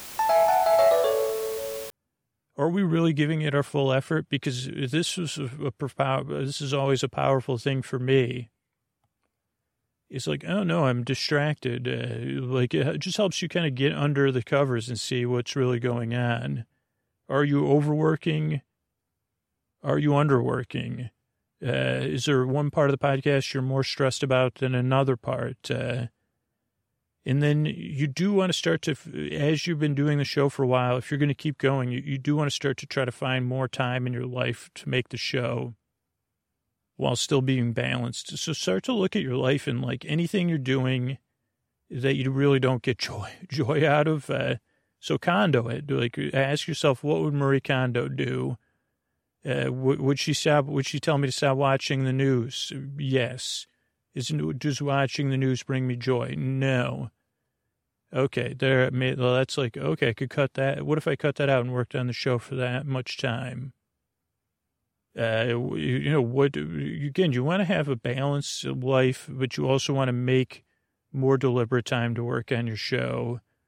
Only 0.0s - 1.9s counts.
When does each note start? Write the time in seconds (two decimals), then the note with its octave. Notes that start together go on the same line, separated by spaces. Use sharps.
0.19 A5
0.29 E5 G#5
0.48 F#5 A5
0.66 E5 G#5
0.79 C#5 E5
0.91 B4 D5
1.04 A4 C#5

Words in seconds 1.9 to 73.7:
are we really giving it our full effort? Because this was a, a, this is always a powerful thing for me. It's like, oh no, I'm distracted. Uh, like it just helps you kind of get under the covers and see what's really going on. Are you overworking? Are you underworking? Uh, is there one part of the podcast you're more stressed about than another part? Uh, and then you do want to start to, as you've been doing the show for a while, if you're going to keep going, you, you do want to start to try to find more time in your life to make the show while still being balanced. So start to look at your life and like anything you're doing that you really don't get joy, joy out of. Uh, so Kondo it, like ask yourself, what would Marie Kondo do? Uh, would she stop? Would she tell me to stop watching the news? Yes. Is does watching the news bring me joy? No. Okay, there. Well, that's like okay. I could cut that. What if I cut that out and worked on the show for that much time? Uh, you know what? Again, you want to have a balanced life, but you also want to make more deliberate time to work on your show.